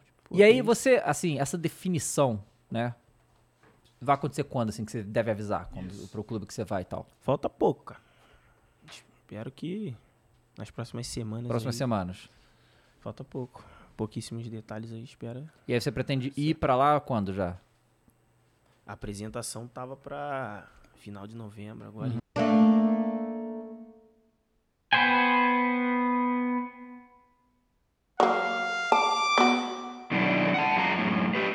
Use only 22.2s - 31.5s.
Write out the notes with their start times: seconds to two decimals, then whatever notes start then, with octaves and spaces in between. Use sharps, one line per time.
22.36 A3 A#3 D4
24.93 B3 B4 C5 G5 G#5
28.20 F#3 A#3 F5
28.92 A5 D6
29.38 B3 F#4
30.11 B2 D3 D#3 F#3 D4 E4
30.54 F#5 A5
30.76 F#2 G#3 F4 A#5
30.98 F#2 A2
31.35 G4 B4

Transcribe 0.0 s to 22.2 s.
Tipo, E aí tem- você, assim, essa definição, né? Vai acontecer quando, assim, que você deve avisar quando, pro clube que você vai e tal? Falta pouco, cara. Espero que nas próximas semanas. Próximas aí, semanas. Falta pouco. Pouquíssimos detalhes aí, espera. E aí você pretende ir pra lá quando já? A apresentação tava pra final de novembro, agora Uhum.